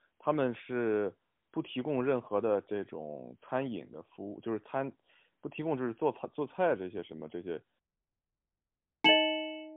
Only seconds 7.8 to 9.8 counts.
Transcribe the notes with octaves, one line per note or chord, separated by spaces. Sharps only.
D#4 D#5 C#7 E7 F#7